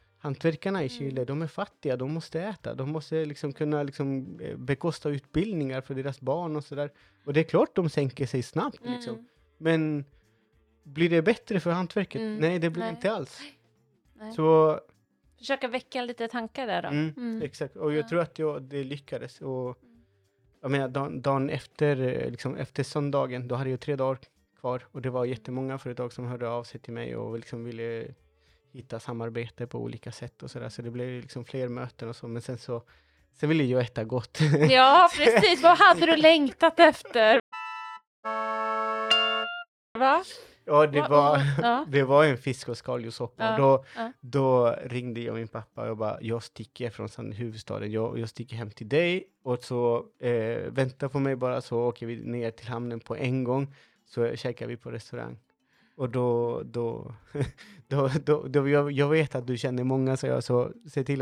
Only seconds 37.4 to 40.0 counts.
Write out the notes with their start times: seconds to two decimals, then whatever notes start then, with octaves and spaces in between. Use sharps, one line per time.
37.53 A5 B5 E6
38.25 A3 A4 C#5
39.11 F5